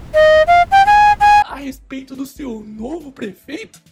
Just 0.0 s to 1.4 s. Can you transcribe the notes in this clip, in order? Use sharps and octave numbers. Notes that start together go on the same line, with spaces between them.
D#5
F5
G5
G#5
G#5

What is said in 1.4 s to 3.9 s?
a respeito do seu novo prefeito?